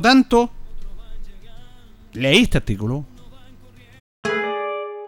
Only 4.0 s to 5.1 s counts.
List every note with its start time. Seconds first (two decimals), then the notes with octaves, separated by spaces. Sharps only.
4.25 A3 G#4 B4
4.44 D5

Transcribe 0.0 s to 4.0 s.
tanto, leí este artículo.